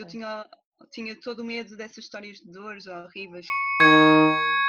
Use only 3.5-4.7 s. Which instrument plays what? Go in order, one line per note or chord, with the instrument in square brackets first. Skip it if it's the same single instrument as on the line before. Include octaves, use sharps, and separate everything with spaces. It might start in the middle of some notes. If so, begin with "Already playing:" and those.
Already playing: [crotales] C#6 C#7
[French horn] D#3 [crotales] C#6 G#6 C#7